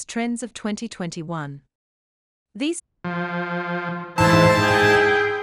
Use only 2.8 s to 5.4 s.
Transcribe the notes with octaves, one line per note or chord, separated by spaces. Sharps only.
F3
G#2 E3 E4 C5 A5
G#4 G5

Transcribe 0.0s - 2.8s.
trends of 2021. These